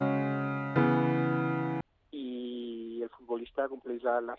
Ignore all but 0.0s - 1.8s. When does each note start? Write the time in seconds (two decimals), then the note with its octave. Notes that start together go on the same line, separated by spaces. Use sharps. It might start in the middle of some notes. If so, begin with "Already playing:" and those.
Already playing: C#3 G#3 C#4 F#4
0.76 C#3 E3 B3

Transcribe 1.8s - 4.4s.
i el futbolista compleix la, la